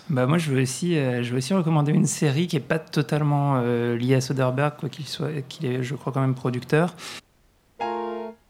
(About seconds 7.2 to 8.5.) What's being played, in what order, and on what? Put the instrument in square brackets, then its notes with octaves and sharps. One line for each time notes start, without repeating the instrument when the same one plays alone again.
[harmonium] A3 [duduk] F4 [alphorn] A#4 [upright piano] F5 G#5 A#5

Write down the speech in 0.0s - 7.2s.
Bah moi je veux aussi euh, je veux aussi recommander une série qui est pas totalement euh, liée à Soderbergh quoi qu'il soit qu'il est je crois quand même producteur.